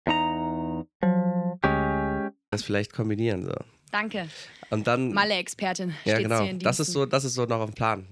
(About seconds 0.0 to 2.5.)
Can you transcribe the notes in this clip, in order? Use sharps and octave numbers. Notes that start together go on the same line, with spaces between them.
E2 D#4 A#5
F3 F#3
D2 G#3 C#4 G4